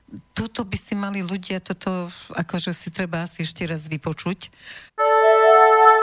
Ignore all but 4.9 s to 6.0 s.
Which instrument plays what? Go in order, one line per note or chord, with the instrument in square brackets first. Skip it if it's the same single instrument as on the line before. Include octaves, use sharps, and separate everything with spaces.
[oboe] A4 [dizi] D5
[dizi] E5
F#5
[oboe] A4 [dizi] A5